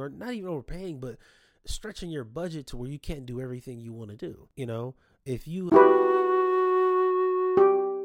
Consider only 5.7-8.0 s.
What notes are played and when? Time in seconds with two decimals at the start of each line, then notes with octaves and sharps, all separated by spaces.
5.72 E4 F#4 G4 B4
7.57 G4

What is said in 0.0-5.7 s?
or not even overpaying, but stretching your budget to where you can't do everything you want to do. You know, if you